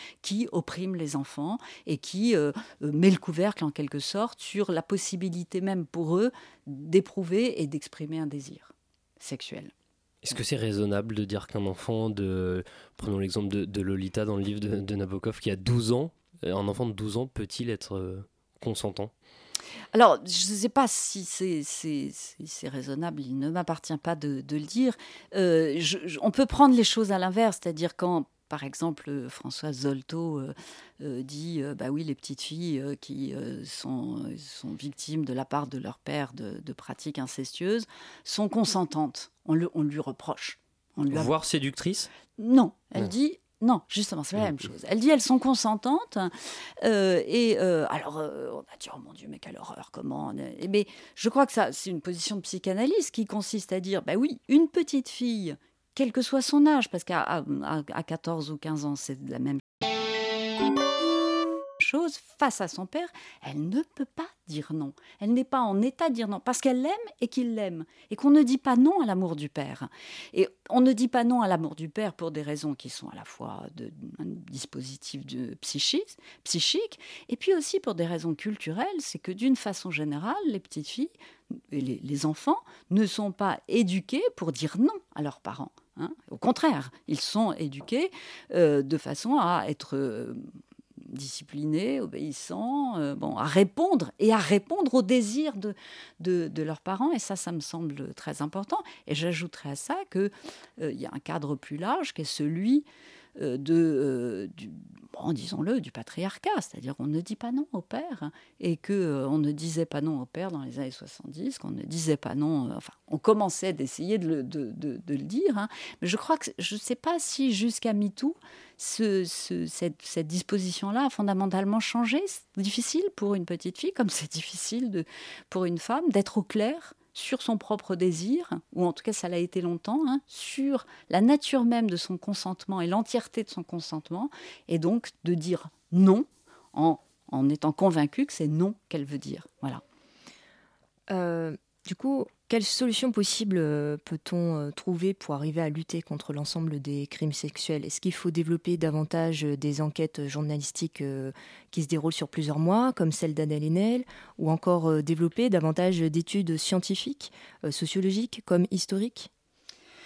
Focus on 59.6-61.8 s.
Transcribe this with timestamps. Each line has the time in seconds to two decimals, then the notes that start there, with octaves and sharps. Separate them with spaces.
59.83 A3 G5
60.14 B6
60.57 C#4 G4 A5
60.77 C#5 D5 C#6
60.99 E4